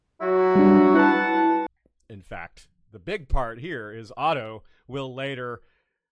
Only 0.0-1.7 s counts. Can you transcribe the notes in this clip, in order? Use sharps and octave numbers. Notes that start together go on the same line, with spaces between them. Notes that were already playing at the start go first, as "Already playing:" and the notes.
F#3 E4 F#4
G3 D4
E4 B4 F#5 A5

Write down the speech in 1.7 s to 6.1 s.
in fact, the big part here is Otto will later